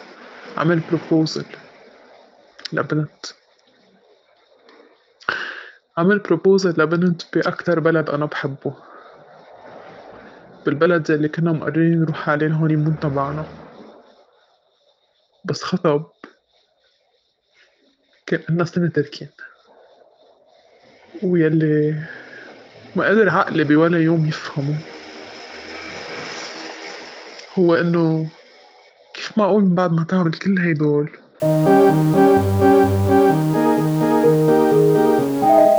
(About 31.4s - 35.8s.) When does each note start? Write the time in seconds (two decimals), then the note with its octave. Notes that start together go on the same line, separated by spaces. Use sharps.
31.42 D#3 D#5
31.66 G3 C#4 G4
31.89 D#3
32.13 G3 C#4 G4
32.36 G2
32.59 G3 C#4 G4
32.83 G2
33.07 G3 C#4 G4
33.30 D#3
33.54 A#3 D#4 G#4
33.78 D#3
34.01 A#3 D#4 G#4
34.24 D#3 A#4
34.48 A#3 D#4 G4
34.71 D#3 G#4
34.95 A#3 D#4 G4
35.18 C#3
35.42 G#3 D#4 G5
35.49 E5
35.58 D#5